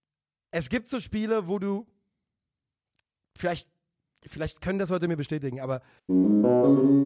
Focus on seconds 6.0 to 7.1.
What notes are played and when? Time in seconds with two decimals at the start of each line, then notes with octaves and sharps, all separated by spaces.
6.09 F#2
6.23 G#2
6.43 B2
6.63 C#3
6.76 C3
6.83 C#3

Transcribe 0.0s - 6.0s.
es gibt so Spiele, wo du vielleicht, vielleicht können das Leute mir bestätigen, aber